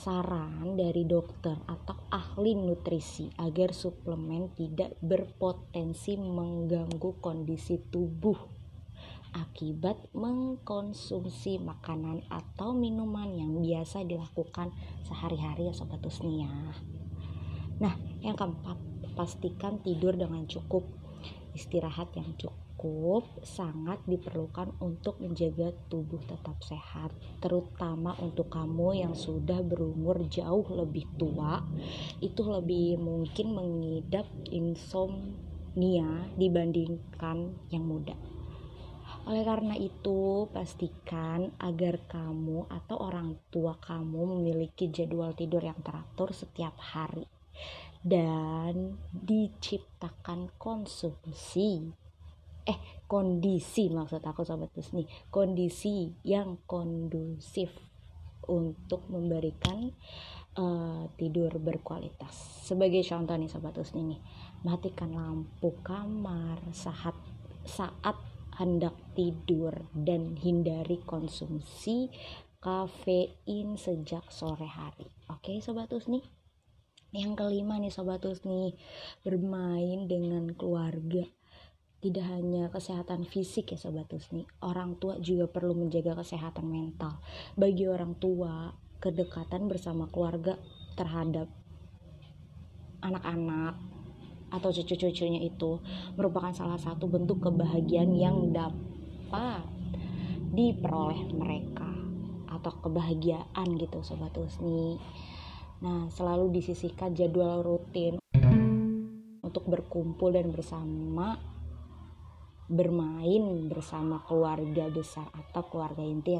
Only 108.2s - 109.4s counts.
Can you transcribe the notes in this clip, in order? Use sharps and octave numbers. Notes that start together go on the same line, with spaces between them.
C3
B2
A3